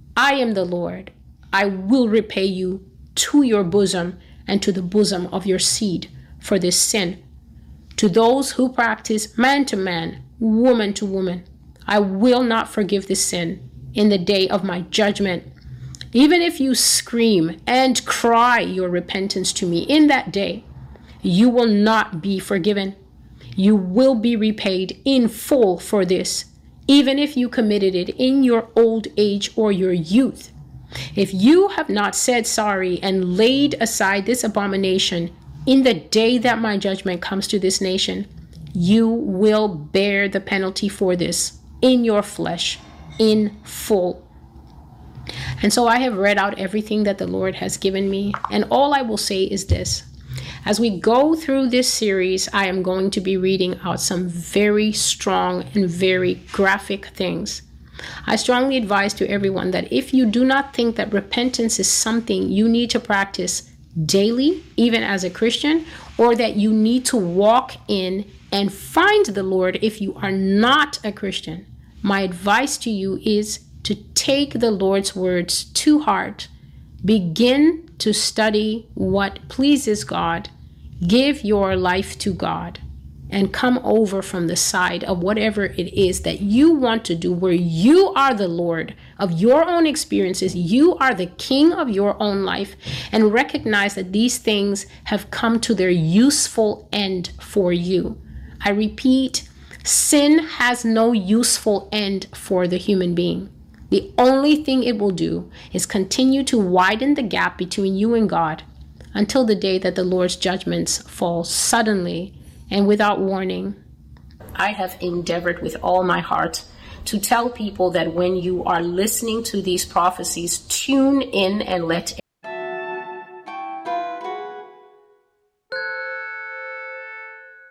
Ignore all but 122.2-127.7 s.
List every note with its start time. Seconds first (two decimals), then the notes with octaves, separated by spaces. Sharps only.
122.44 F#4 E5 A5
123.46 E4 G5 A5 C#6
123.85 F4 B4 G5
124.21 F#4 G#4 B4
125.72 A4 C5 F#6 G#6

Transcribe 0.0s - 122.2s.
I am the Lord. I will repay you to your bosom and to the bosom of your seed for this sin. To those who practice man to man, woman to woman, I will not forgive this sin in the day of my judgment. Even if you scream and cry your repentance to me in that day, you will not be forgiven. You will be repaid in full for this, even if you committed it in your old age or your youth. If you have not said sorry and laid aside this abomination in the day that my judgment comes to this nation, you will bear the penalty for this in your flesh in full. And so I have read out everything that the Lord has given me. And all I will say is this as we go through this series, I am going to be reading out some very strong and very graphic things. I strongly advise to everyone that if you do not think that repentance is something you need to practice daily, even as a Christian, or that you need to walk in and find the Lord if you are not a Christian, my advice to you is to take the Lord's words to heart. Begin to study what pleases God. Give your life to God and come over from the side of whatever it is that you want to do, where you are the Lord of your own experiences, you are the king of your own life, and recognize that these things have come to their useful end for you. I repeat, sin has no useful end for the human being. The only thing it will do is continue to widen the gap between you and God until the day that the Lord's judgments fall suddenly and without warning. I have endeavored with all my heart to tell people that when you are listening to these prophecies, tune in and let